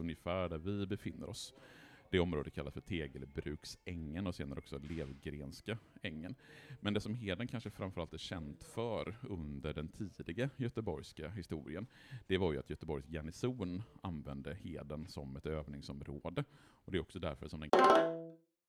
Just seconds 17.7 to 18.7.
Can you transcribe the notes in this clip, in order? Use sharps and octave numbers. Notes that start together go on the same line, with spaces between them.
F#3
C4
G3
E4
E3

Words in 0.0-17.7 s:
ungefär där vi befinner oss, det området kallas för Tegelbruksängen och senare också Levgrenska ängen. Men det som Heden kanske framförallt är känt för under den tidiga göteborgska historien, det var ju att Göteborgs garnison använde Heden som ett övningsområde. Och det är också därför som den